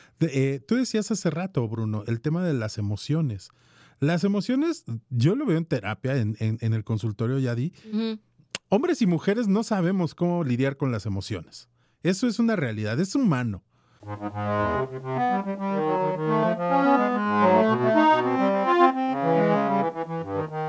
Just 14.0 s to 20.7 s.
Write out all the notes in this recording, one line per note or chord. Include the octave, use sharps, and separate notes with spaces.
G#2
G#2
G#2
G#3
E2
C3
C3
C3
B3
G3
G3
G3
D#3
F#3
D#3
D#3
A3
F3
F3
C#4
B3
G#3
G#3
G#2
F#3
A3
B2
A3
D#4
B2
C4
G3
C4
F4
C4
C4
C#3
E3
G#3
C#3
G3
E3
E3
E3
G2
D#3
D#3